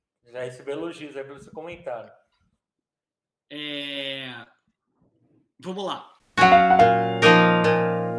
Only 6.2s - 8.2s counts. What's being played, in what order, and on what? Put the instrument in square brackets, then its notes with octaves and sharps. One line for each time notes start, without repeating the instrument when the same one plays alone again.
[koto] F#3 C#4 F#4 [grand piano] F#5
[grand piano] F5
F#5
[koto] A#2 [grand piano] F5
[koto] F3 A#3 D#4 A#4
A#2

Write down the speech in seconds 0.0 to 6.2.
já recebi elogios aí pelo seu comentário. É... Vamos lá.